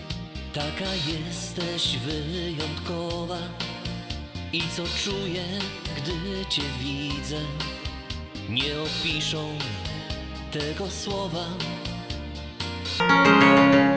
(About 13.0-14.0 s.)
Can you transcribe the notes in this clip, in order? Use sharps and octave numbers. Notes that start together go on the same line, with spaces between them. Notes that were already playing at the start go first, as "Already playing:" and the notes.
Already playing: F3 A#4
C#4
G#3 C5
C#3 C#5
C#3
C#3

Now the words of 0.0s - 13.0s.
taka jesteś wyjątkowa. I co czuję, gdy cię widzę, nie opiszą tego słowa.